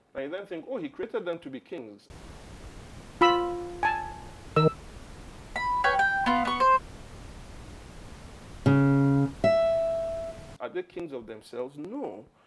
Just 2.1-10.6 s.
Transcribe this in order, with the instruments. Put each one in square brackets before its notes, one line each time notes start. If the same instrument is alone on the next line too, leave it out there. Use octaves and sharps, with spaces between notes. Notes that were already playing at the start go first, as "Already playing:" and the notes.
[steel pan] F4 B5 E6
G#5 A5
[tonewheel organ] D#3 [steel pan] E6
[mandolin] B5
B4 C#5 G5 G#5
G5
B3 F4
B3 C#6
C5
[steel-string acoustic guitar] C#3
E5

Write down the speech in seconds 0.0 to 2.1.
And you then think, oh, he created them to be kings.